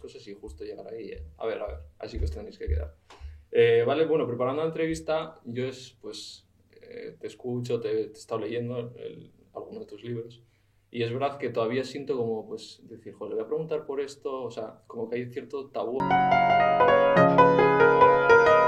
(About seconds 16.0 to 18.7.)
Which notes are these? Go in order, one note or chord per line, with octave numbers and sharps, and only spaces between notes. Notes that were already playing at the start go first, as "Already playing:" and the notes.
Already playing: C#3 F#3 A#5 B5
F#5
F5
F5
D#5
B4
C#5
C#3 F3 D#5
B4
G#4
A#4
B4
A#4
D#5